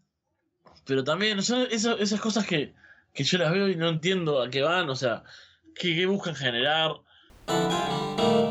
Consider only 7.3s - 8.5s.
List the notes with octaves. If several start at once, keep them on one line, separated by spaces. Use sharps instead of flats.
F2 D3 E3 A4 F#5 B5
G2 F4 G5 G#5
D3 G3
A#2 D#3 G3 A3 A#3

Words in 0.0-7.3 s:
Pero también, son esas, cosas que, yo las veo y no entiendo a qué van, o sea, qué, buscan generar.